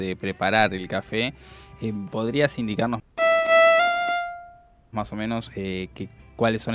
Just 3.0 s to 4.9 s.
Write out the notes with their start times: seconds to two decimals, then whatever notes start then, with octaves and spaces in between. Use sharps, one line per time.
3.19 E5
3.48 E5
3.79 F5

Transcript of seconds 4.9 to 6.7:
más o menos eh, que, cuáles son